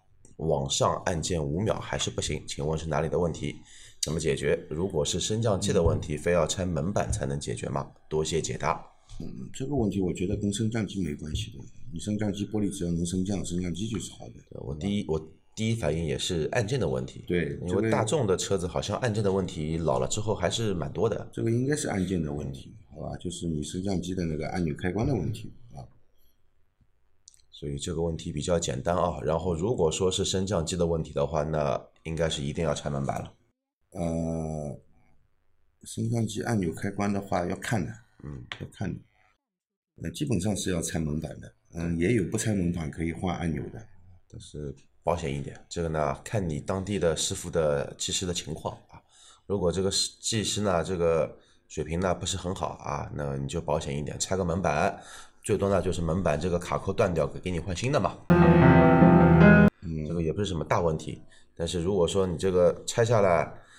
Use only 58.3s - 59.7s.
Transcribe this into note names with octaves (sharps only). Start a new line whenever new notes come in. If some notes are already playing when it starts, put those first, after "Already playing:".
Already playing: E2 C3 F3
E2
C3
E2
F3
E2
G#3